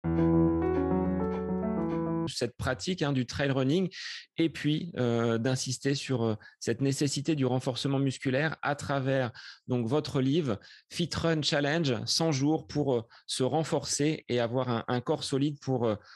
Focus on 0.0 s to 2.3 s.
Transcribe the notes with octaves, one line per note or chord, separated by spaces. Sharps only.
E2
E3
E2
E2
F#4
C#4
F#3
F#3
A4
A4
F#3
A3
E3
E3
E3